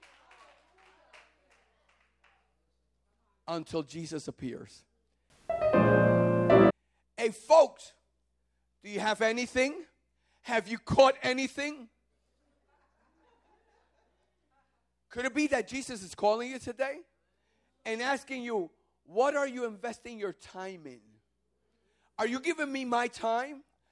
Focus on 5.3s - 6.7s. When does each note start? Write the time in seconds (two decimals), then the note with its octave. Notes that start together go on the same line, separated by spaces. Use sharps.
5.49 E5
5.61 D#5
5.73 A#2 F3 G#3 C#4 C5 D5
6.50 B2 G3 A#3 C#4 E4 D5 E5